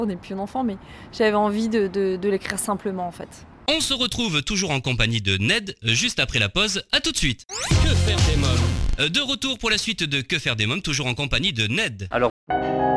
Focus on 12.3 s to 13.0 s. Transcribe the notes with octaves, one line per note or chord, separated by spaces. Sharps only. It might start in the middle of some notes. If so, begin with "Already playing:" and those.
C2 C3 D#3 F#5
G#5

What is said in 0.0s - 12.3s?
on n'est plus un enfant. Mais j'avais envie de, de l'écrire simplement en fait. On se retrouve toujours en compagnie de Ned, juste après la pause. À tout de suite. Que faire des mômes? De retour pour la suite de Que faire des mômes, toujours en compagnie de Ned. Alors